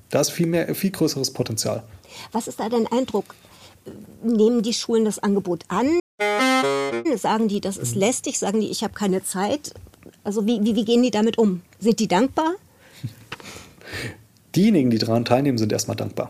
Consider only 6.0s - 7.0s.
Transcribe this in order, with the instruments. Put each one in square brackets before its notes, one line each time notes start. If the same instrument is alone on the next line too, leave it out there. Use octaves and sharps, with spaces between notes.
[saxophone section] G#3
C4
C#3
A#2